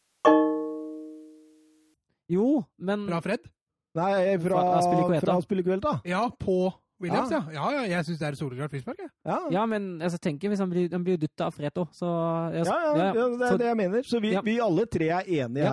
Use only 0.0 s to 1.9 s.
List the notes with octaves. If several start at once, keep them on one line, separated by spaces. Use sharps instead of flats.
D#4 A#4 D#5 C#6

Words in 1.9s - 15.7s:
Jo, men Fra Fred? Nei, fra, Fra Aspilicueta. Ja, på Williams, Ja. ja. Ja, ja, jeg syns det er et soleklart frispark, jeg. Ja. Ja, men altså, tenker hvis han blir, han blir dytta av Freto, så jeg- Ja, ja, ja, det er så- det jeg mener. Så vi, Ja. vi alle tre er enige Ja.